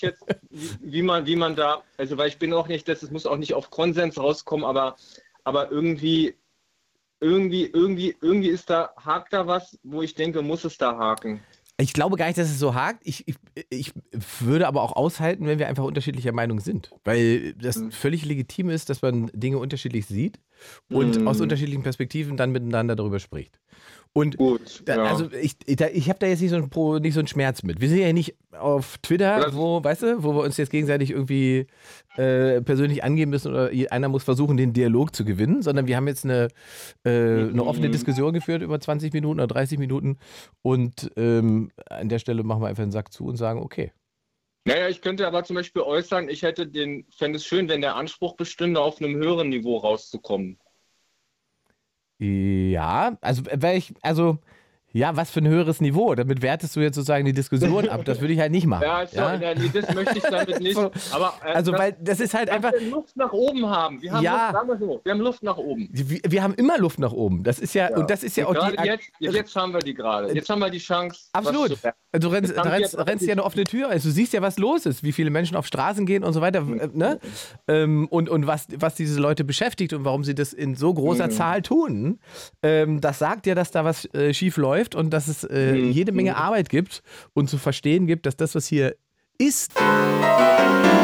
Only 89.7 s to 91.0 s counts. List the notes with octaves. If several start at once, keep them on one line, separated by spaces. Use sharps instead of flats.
D3 G#3 F#4 A4 B4 C5
D#5 E5 A#5 C6
B3 F#4 E5 G5
G3 C#4 F#4 A#4 C5
F#3 G3 A#3 D4 E4 F4